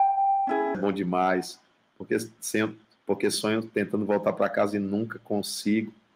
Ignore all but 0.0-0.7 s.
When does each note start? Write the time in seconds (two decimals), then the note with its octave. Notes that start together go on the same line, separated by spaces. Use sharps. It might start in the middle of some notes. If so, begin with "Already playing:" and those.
Already playing: G5
0.47 C#4 E4 G#4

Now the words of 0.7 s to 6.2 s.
bom demais. Porque sempre, porque sonho tentando voltar para casa e nunca consigo.